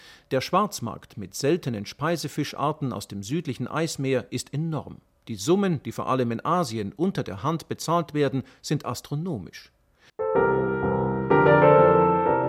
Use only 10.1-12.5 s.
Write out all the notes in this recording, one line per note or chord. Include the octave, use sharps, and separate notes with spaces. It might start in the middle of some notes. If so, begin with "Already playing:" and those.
A4 C5
C2 C3 E3 G4 A#4
C2 C3 E3
F2 D3 F3 G4 A#4
A#4 D5
A4 C5
F2 E3
C3 E3 A#4 D5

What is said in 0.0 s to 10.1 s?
Der Schwarzmarkt mit seltenen Speisefischarten aus dem südlichen Eismeer ist enorm. Die Summen, die vor allem in Asien unter der Hand bezahlt werden, sind astronomisch.